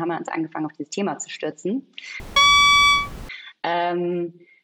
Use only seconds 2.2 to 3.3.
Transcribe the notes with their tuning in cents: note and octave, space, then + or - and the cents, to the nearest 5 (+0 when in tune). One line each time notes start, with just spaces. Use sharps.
D6 -45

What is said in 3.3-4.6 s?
Ähm,